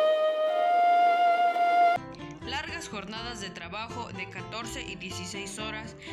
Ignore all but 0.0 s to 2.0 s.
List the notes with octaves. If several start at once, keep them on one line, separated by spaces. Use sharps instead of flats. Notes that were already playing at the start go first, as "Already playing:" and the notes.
Already playing: D#5
F5
F5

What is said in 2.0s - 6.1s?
Largas jornadas de trabajo de 14 y 16 horas